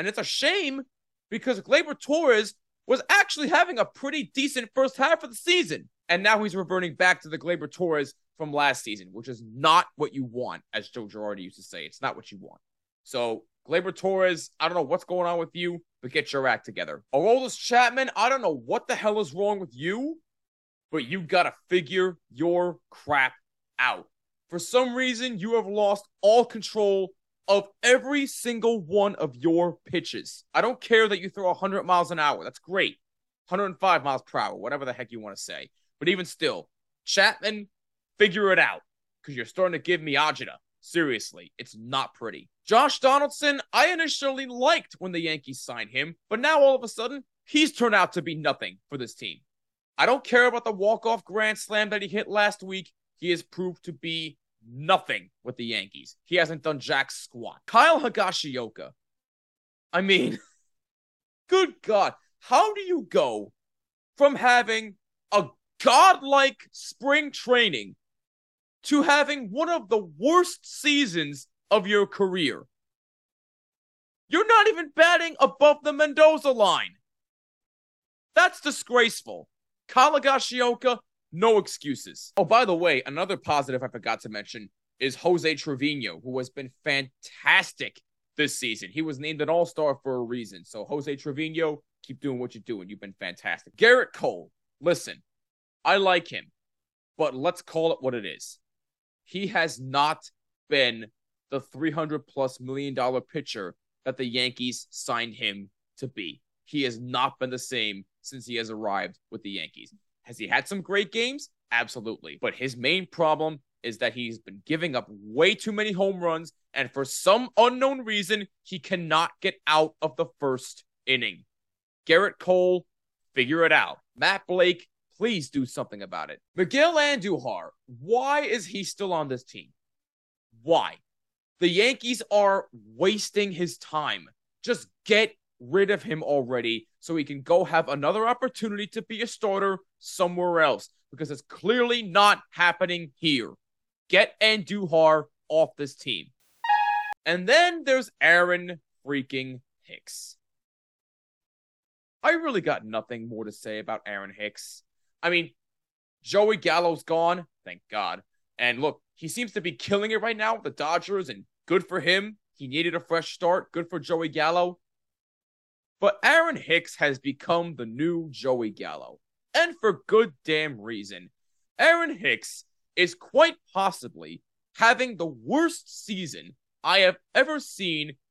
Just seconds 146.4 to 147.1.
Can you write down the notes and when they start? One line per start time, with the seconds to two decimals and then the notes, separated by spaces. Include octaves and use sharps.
146.64 A#5
146.69 G#5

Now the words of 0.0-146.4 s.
And it's a shame because Gleyber Torres was actually having a pretty decent first half of the season. And now he's reverting back to the Gleyber Torres from last season, which is not what you want, as Joe Girardi used to say. It's not what you want. So, Gleyber Torres, I don't know what's going on with you but get your act together. Aroldis Chapman, I don't know what the hell is wrong with you, but you gotta figure your crap out. For some reason, you have lost all control of every single one of your pitches. I don't care that you throw 100 miles an hour. That's great. 105 miles per hour, whatever the heck you want to say. But even still, Chapman, figure it out because you're starting to give me agita. Seriously, it's not pretty. Josh Donaldson, I initially liked when the Yankees signed him, but now all of a sudden, he's turned out to be nothing for this team. I don't care about the walk-off grand slam that he hit last week. He has proved to be nothing with the Yankees. He hasn't done jack squat. Kyle Higashioka. I mean, good God. How do you go from having a godlike spring training to having one of the worst seasons of your career. You're not even batting above the Mendoza line. That's disgraceful. Kyle Higashioka, no excuses. Oh, by the way, another positive I forgot to mention is Jose Trevino, who has been fantastic this season. He was named an all star for a reason. So, Jose Trevino, keep doing what you're doing. You've been fantastic. Gerrit Cole, listen, I like him, but let's call it what it is. He has not been the 300 plus million dollar pitcher that the Yankees signed him to be. He has not been the same since he has arrived with the Yankees. Has he had some great games? Absolutely. But his main problem is that he's been giving up way too many home runs, and for some unknown reason, he cannot get out of the first inning. Gerrit Cole, figure it out. Matt Blake, please do something about it. Miguel Andujar, why is he still on this team? Why? The Yankees are wasting his time. Just get rid of him already so he can go have another opportunity to be a starter somewhere else because it's clearly not happening here. Get Andujar off this team.